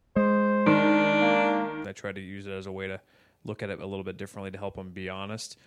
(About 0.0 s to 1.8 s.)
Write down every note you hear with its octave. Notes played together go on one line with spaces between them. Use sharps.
G#3 C5
D#3 D4
A#3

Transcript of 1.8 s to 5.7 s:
I try to use it as a way to look at it a little bit differently to help them be honest.